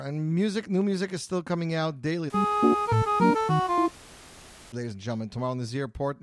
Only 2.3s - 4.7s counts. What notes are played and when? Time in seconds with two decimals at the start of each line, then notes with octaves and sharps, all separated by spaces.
2.33 G3 G#4
2.62 A#3 D4 F#4
2.87 A#4
2.91 A2 A4
3.06 G#4
3.20 F#3 A#3 D4 A#4
3.35 A4
3.49 D#3 F#4
3.68 F4
3.78 E4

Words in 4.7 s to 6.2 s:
ladies and gentlemen. Tomorrow in the Z Report,